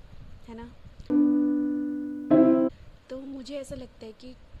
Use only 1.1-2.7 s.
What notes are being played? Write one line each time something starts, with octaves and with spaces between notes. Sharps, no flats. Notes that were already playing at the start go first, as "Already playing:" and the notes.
Already playing: B3 D4
C4 E4